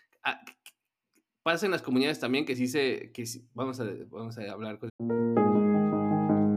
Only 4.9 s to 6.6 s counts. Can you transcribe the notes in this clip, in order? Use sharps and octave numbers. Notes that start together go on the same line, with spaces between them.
A#2
A#4
A#2
G#2 G#4
G#2
D#3
G#2
D#3
G#2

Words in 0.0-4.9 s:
Ah, pasa en las comunidades también que sí se, que vamos, a, vamos a hablar con